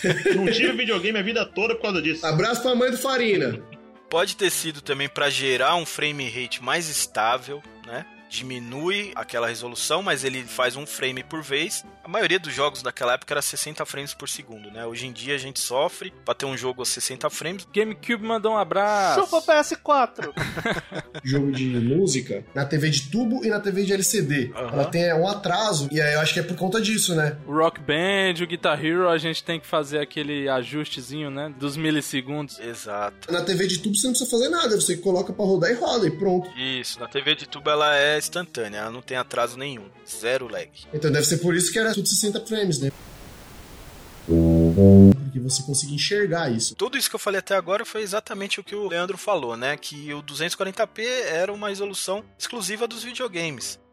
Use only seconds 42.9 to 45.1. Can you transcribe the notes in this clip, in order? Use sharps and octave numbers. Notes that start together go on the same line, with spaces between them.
E2
G2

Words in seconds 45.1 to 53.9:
Porque você conseguia enxergar isso. Tudo isso que eu falei até agora foi exatamente o que o Leandro falou, né? Que o 240p era uma resolução exclusiva dos videogames.